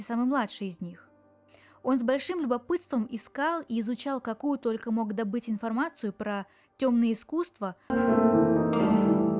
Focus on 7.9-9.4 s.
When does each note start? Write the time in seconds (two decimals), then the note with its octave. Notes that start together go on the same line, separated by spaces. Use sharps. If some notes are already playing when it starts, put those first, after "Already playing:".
Already playing: A#3 C4
8.08 A3
8.32 E3
8.55 D#4
8.73 A#3
8.80 G3 A3
9.04 E3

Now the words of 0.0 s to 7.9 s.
самый младший из них. Он с большим любопытством искал и изучал какую только мог добыть информацию про темные искусства,